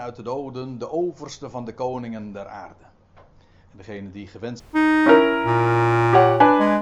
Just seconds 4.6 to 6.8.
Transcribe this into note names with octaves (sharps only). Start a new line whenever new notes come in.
D#4
C#4 E4 A#4
A#2
G4 C#5 F#5
D4 B4 G#5
G#3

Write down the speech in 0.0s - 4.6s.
uit de doden, de overste van de koningen der aarde. En die gewend